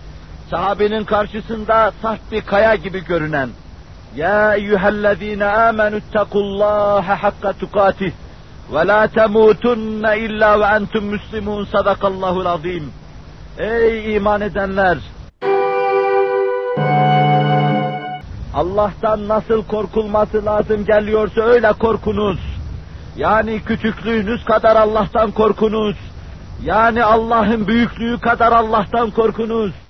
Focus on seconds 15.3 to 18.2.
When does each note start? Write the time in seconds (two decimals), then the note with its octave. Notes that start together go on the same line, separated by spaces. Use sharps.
15.42 G4 B4
16.77 D3 G#3 C5 F#5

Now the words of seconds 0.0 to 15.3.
Sahabenin karşısında sert bir kaya gibi görünen Ya eyyühellezine amenüttekullâhe hakka tukatih ve la temutunne illa ve entum müslimun sadakallahul azim. Ey iman edenler!